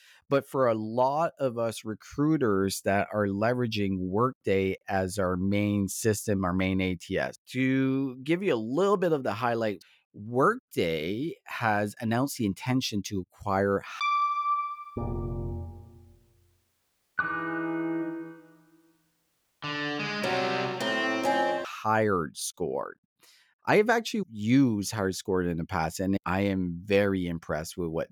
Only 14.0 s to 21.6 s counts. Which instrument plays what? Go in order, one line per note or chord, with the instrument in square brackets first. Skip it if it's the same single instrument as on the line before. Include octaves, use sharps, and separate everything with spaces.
[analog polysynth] D6
[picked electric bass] F1 A#2
[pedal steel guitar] E3 D#4 G#4 D6 F#6
[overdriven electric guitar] D3
G#3
[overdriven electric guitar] C3 G3 [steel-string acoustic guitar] F#3
[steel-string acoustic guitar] A2 A3 A#5 [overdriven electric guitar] C4
[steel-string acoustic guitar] F2 C#4 G5